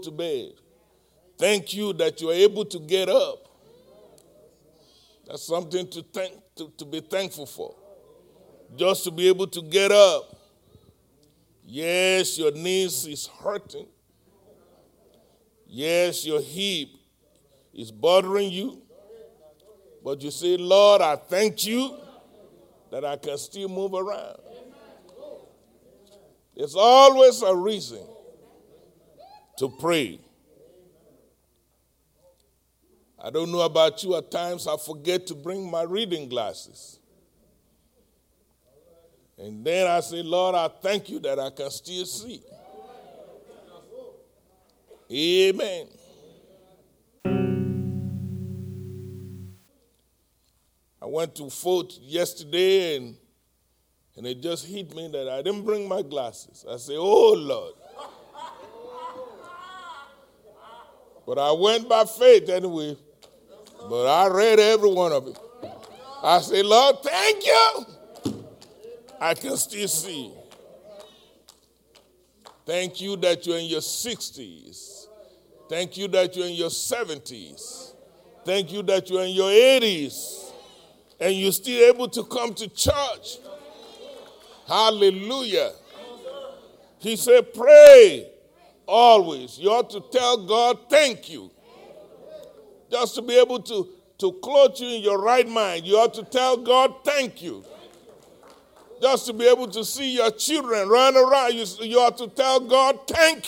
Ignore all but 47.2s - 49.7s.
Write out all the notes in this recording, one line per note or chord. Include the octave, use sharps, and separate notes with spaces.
G2 C3 F#3